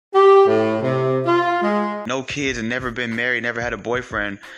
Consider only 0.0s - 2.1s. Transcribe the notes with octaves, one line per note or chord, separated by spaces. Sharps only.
G4
A2
C3
F4
G#3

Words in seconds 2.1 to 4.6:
no kids and never been married, never had a boyfriend